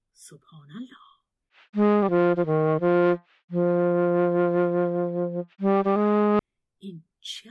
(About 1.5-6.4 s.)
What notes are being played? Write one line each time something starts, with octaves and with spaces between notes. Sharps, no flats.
G#3
G3
F3
F3
D#3
F3
F3
G3
G3
G#3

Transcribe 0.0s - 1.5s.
سبحان الله